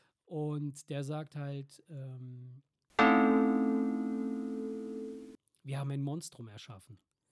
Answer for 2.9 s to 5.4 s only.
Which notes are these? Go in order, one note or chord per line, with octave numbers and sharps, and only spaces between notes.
A3 C4 C#4 D#4 E4 A4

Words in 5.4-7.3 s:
wir haben ein Monstrum erschaffen.